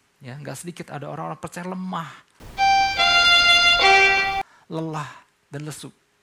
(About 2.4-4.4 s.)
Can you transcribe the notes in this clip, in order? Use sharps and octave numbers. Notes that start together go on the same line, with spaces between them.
G5
F5
G4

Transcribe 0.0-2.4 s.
ya Nggak sedikit ada orang-orang percaya lemah,